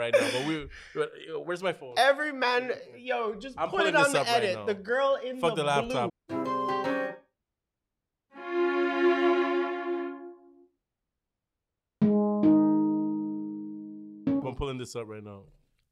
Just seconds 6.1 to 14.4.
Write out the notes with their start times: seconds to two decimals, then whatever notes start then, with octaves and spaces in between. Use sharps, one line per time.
6.29 C3 G3 G#3 E4
6.45 C5 C6
6.68 G4 C#5
6.84 F#3 C#4 D#4 G4 C5 D5
8.34 C#4 F4
12.02 G#3
12.43 D#4
14.27 C#4